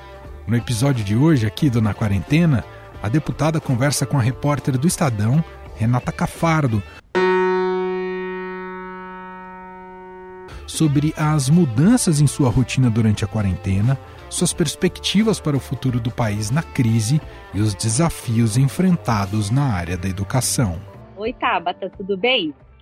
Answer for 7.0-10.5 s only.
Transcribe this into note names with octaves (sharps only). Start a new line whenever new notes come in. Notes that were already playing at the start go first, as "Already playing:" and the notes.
F#3